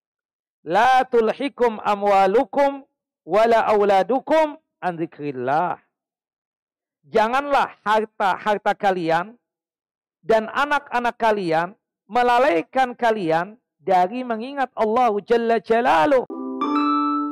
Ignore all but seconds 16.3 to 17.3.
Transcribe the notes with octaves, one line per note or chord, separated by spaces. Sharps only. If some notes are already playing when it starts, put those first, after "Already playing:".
Already playing: C4 E4 G4
D4 A4 D6
E6